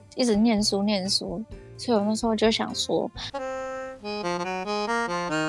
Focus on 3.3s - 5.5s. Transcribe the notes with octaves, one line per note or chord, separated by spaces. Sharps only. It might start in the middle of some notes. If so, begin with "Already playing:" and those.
C#4
C4
G#3
F3
F3
F#3
G#3
A#3
F3 F4
D#3 D#4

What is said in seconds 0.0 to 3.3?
一直念书念书，所以我那时候就想说，